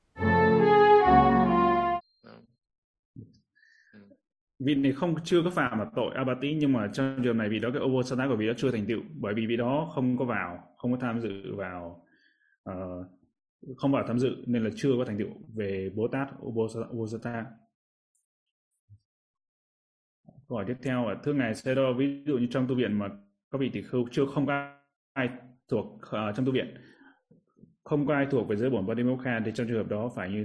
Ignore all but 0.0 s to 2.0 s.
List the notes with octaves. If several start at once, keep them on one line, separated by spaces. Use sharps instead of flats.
F#2 C#3 F3 A3 A4
G#4
C#2 C#3 F#3 A#3 F#4
F4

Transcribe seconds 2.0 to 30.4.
Uh, vị này không chưa có phạm vào tội abati nhưng mà trong trường này vì đó cái obosata của vị đó chưa thành tựu bởi vì vị đó không có vào không có tham dự vào uh, không vào tham dự nên là chưa có thành tựu về bồ tát Ubosata. câu hỏi tiếp theo là thưa ngài Sero ví dụ như trong tu viện mà có vị tỷ khưu chưa không có ai thuộc uh, trong tu viện không có ai thuộc về giới bổn Padimokha thì trong trường hợp đó phải như